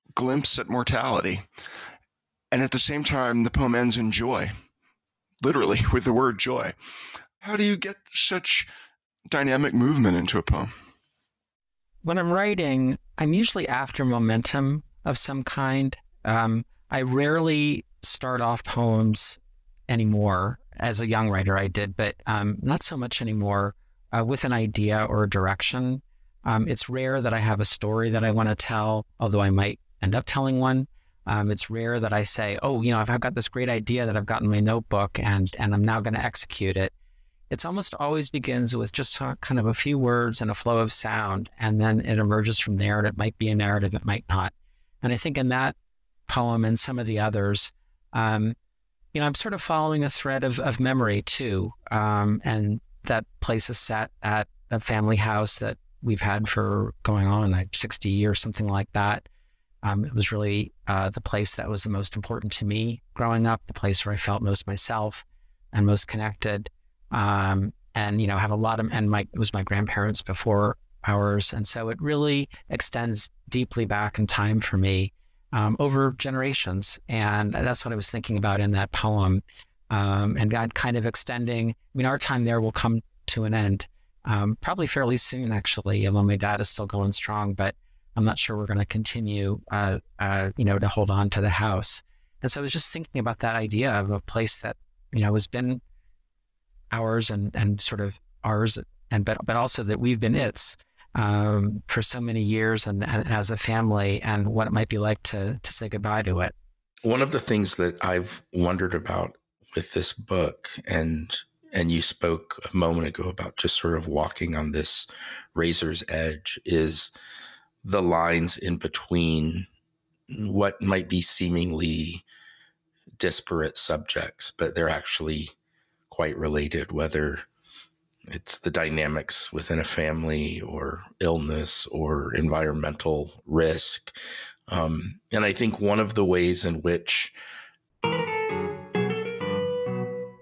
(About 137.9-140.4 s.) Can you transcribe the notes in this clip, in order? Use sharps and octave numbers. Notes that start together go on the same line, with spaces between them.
G#2 E3 A#4
B4
A#4
A4
F#2 D3 F#3 G#4
B2 F#3 G#4
A4
A#4
G2 D3 F3 B4
B2 F#3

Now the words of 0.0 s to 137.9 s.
glimpse at mortality. And at the same time, the poem ends in joy, literally with the word joy. How do you get such dynamic movement into a poem? When I'm writing, I'm usually after momentum of some kind. Um, I rarely start off poems anymore as a young writer, I did, but um, not so much anymore uh, with an idea or a direction. Um, it's rare that I have a story that I want to tell, although I might end up telling one. Um, it's rare that I say, "Oh, you know, I've got this great idea that I've got in my notebook, and and I'm now going to execute it." It's almost always begins with just kind of a few words and a flow of sound, and then it emerges from there. And it might be a narrative, it might not. And I think in that poem and some of the others, um, you know, I'm sort of following a thread of, of memory too. Um, and that place is set at a family house that we've had for going on like 60 years, something like that. Um, it was really uh, the place that was the most important to me growing up, the place where I felt most myself and most connected. Um, and, you know, have a lot of, and my, it was my grandparents before ours. And so it really extends deeply back in time for me um, over generations. And that's what I was thinking about in that poem. Um, and God kind of extending, I mean, our time there will come to an end um, probably fairly soon, actually, although my dad is still going strong, but I'm not sure we're going to continue, uh, uh, you know, to hold on to the house. And so I was just thinking about that idea of a place that, you know, has been ours and, and sort of ours, and but, but also that we've been its um, for so many years and, and, as a family and what it might be like to, to say goodbye to it. One of the things that I've wondered about with this book and and you spoke a moment ago about just sort of walking on this razor's edge is the lines in between what might be seemingly disparate subjects, but they're actually quite related, whether it's the dynamics within a family or illness or environmental risk. Um, and I think one of the ways in which